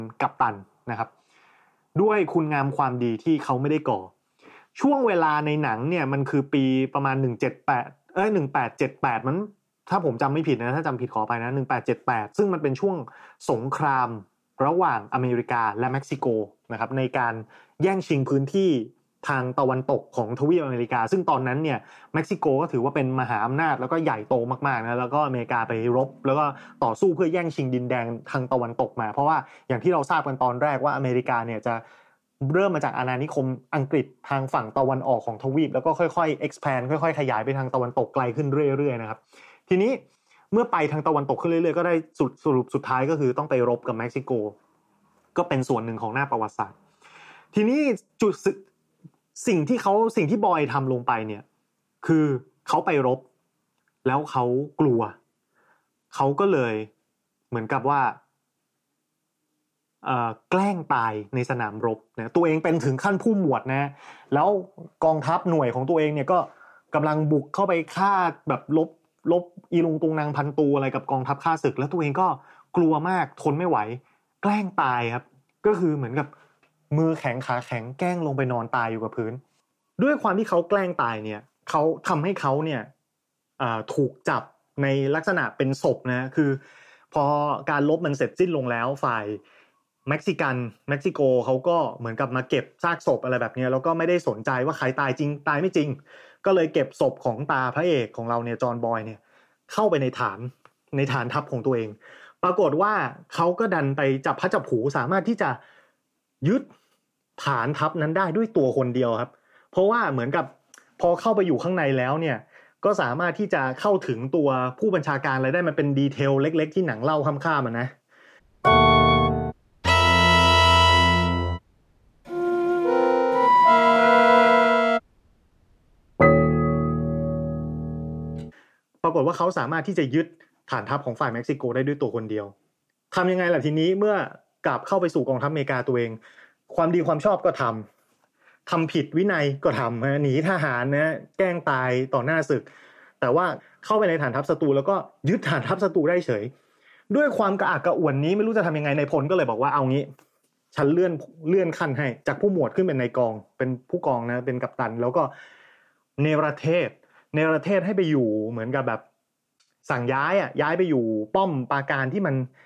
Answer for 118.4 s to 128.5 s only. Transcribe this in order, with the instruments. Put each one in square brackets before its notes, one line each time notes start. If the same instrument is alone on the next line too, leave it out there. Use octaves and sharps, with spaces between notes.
[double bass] D#2 B2 [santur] A3 F#5 [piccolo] C#6
[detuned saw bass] F2 [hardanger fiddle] A#4 E5 [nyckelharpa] B5
[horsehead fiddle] F4
[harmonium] C4 A#4 B4
[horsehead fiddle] B5
[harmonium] A#3 E5 F5
[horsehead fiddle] B4
[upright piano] D#1 C#5 D#6 B6